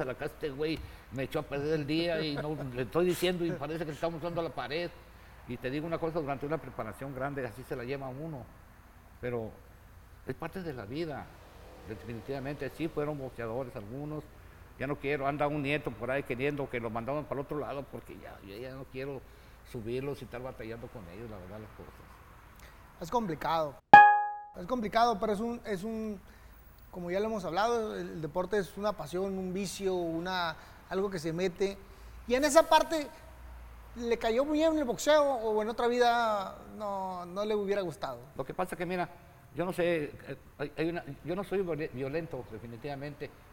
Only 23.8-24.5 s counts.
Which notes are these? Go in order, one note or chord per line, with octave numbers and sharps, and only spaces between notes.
G#5